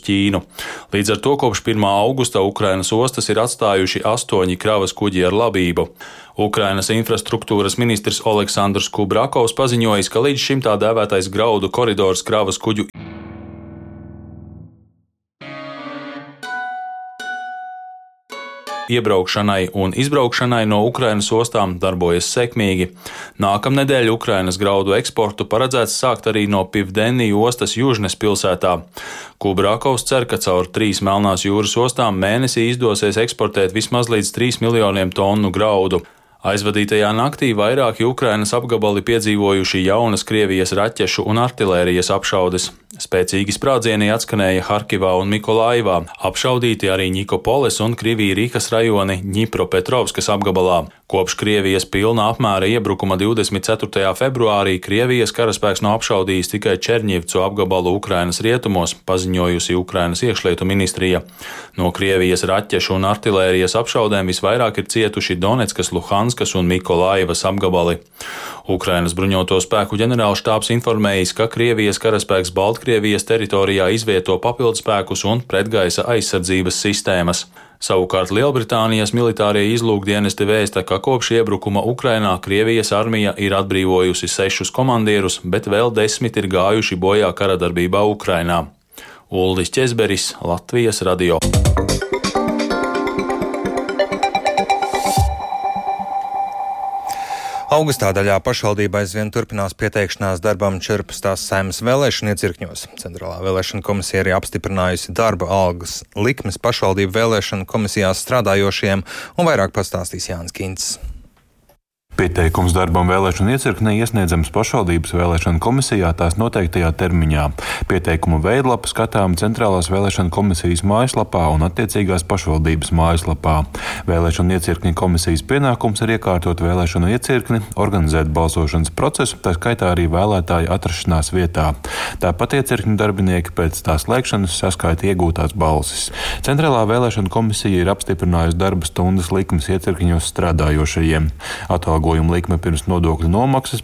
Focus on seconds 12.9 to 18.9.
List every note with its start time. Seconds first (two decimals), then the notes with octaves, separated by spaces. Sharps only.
12.95 E2 G#2 E3
15.42 C#3 D#4 D#5
15.76 A#3 C4 D4
16.43 F#5 B5
17.20 F#5
18.30 B4 C#5
18.67 D5 G#5